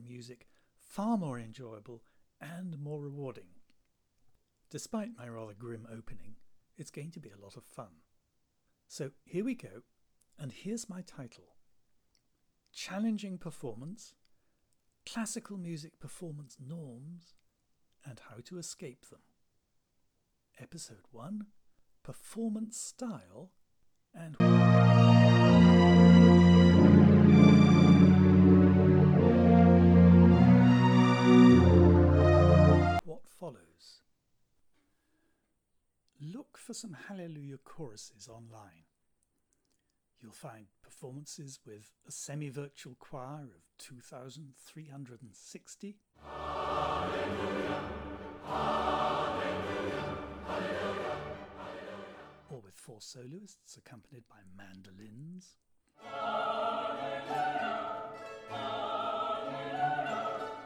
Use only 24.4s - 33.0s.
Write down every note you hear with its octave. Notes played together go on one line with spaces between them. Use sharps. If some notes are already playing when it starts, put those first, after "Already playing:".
Already playing: A#2 F3 A#3 D#5
A#5
F2 F3 A#3 B5
B5
F#2 D3 F3 G#3
D6
F#2 D3 F#3
F2 F3 A#3
B2 F#3 B3 F5
A#5
D6
F2 D3 F3
D#5
F5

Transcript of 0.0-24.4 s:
music far more enjoyable and more rewarding. Despite my rather grim opening, it's going to be a lot of fun. So here we go, and here's my title Challenging Performance, Classical Music Performance Norms, and How to Escape Them. Episode 1 Performance Style and